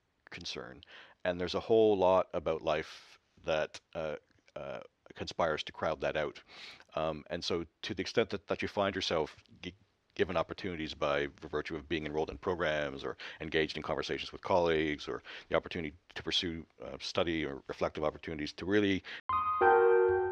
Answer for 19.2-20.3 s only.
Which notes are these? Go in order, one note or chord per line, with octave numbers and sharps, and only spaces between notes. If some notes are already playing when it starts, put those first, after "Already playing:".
C6 D#6
F#4 A#4 G5 A5 G6